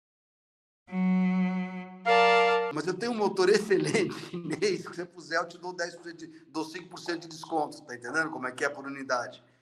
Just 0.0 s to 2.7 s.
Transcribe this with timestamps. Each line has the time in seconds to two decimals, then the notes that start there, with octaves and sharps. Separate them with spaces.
0.88 F#3
2.06 A#4 D5 F5 A5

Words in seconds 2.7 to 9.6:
Mas eu tenho um motor excelente chinês, que você puser, eu te dou 10%, de, dou 5% de desconto. Tá entendendo como é que é por unidade?